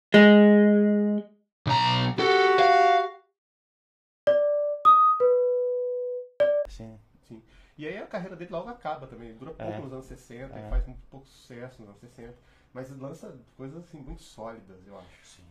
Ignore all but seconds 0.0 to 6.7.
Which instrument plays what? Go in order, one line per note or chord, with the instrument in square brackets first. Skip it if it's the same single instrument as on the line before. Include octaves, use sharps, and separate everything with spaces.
[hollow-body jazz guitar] G#3
[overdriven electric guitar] B1 A#5
[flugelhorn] F#4 [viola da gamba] G4 [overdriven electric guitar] A4
[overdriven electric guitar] F5
[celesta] D5
D#6
B4
D5